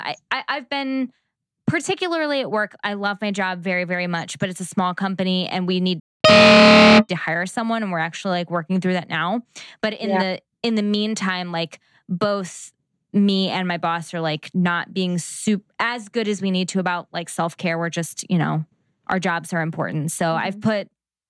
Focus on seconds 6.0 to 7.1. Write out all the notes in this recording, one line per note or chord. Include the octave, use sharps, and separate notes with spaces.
A3 D#5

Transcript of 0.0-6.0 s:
I, I i've been particularly at work. I love my job very very much but it's a small company and we need